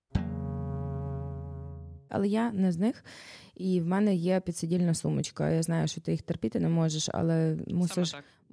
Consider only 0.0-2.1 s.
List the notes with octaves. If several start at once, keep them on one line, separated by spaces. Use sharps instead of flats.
E2 C#3 F#3 A#3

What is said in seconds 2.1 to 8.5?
Але я не з них. І в мене є підсидільна сумочка. Я знаю, що ти їх терпіти не можеш, але мусиш мус,